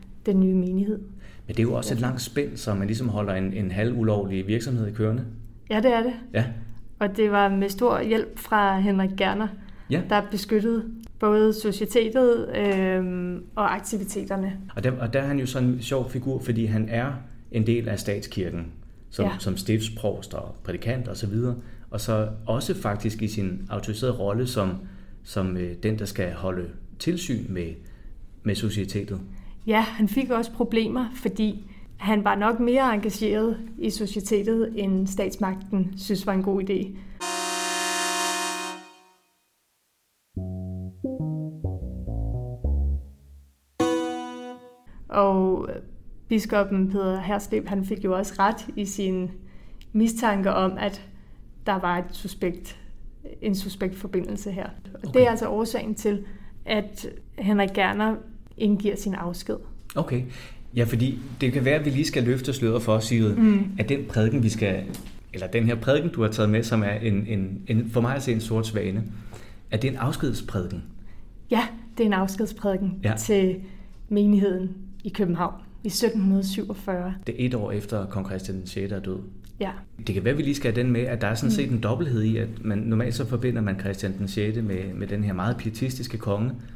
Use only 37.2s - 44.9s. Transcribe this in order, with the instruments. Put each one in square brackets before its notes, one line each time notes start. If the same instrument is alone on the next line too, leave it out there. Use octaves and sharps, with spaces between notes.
[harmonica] F#3 D#4 F4
[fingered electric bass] F#2
C4
D#3
F#2
B1
A1
B2
C#2
[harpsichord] B3 [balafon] E4